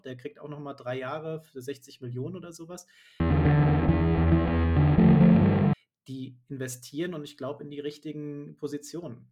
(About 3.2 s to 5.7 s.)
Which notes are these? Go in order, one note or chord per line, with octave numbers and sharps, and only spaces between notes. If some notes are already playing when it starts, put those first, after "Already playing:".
Already playing: E2
D3
D3
E2
E2 E3
E2
E3
E2
D3
F3 A3
D3
F3 A3
G2
E3 G3